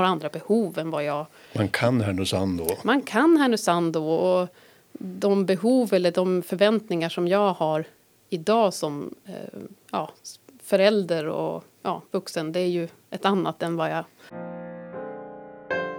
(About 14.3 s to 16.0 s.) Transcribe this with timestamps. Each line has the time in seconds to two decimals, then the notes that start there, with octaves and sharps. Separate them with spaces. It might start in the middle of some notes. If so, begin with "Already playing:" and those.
Already playing: A#2 F3 C4 D#4
14.93 D3 G#3 C4
15.70 D3 G3 D4 F4 C5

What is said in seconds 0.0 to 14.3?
andra behov än vad jag... Man kan Härnösand då? Man kan Härnösand då och de behov eller de förväntningar som jag har idag som eh, ja, förälder och ja, vuxen, det är ju ett annat än vad jag